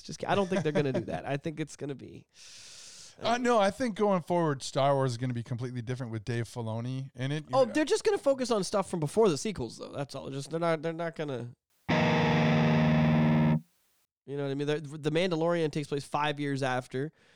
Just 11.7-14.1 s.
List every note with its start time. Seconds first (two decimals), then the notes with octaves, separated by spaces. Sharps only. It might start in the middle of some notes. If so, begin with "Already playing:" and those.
11.90 D#3 F3 A#3 A#4 B4 D#5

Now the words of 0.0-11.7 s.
Just I don't think they're gonna do that. I think it's gonna be. Uh, no, I think going forward, Star Wars is going to be completely different with Dave Filoni in it. Oh, they're just gonna focus on stuff from before the sequels, though. That's all. Just they're not. They're not gonna.